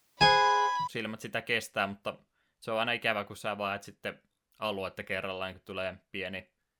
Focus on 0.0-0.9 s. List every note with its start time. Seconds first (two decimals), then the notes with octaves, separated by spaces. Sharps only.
0.21 G#4 C5 F#5 G#5 B5